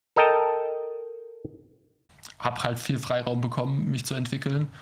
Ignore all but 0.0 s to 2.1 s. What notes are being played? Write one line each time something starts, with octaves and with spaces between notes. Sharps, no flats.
A4 A#4 D#5 G5 A5 A#5